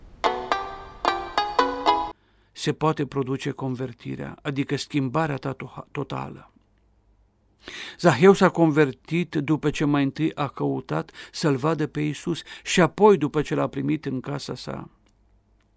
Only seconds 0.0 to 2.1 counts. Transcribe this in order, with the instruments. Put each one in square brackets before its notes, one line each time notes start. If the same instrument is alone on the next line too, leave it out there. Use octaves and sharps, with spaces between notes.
[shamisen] F#3 A3 B3
G4
F4 G4
G#4
C#4 F#4 B4
E4 G#4 B5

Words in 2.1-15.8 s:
se poate produce convertirea, adică schimbarea ta totală. Zaheu s-a convertit după ce mai întâi a căutat să-L vadă pe Isus și apoi după ce l-a primit în casa sa